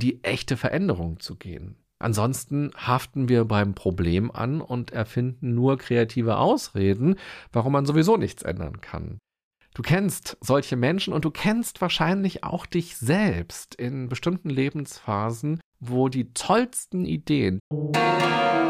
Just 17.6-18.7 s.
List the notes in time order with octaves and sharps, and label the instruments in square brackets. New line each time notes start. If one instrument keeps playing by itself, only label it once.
[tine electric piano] D3 D#3
[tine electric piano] D#3 A#3 [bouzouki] F3 F#3
[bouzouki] A#3 B3 [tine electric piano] C#5
[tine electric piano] E4